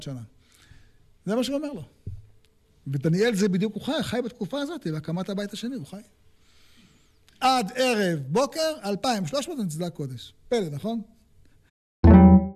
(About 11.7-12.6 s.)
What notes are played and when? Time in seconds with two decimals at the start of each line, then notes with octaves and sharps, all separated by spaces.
12.04 E2
12.07 A3
12.10 F#3
12.14 G3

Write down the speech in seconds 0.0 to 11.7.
שנה. זה מה שהוא אומר לו. ודניאל זה בדיוק, הוא חי, חי בתקופה הזאת, בהקמת הבית השני, הוא חי. עד ערב בוקר, 2,300 נצדק קודש. פלא, נכון?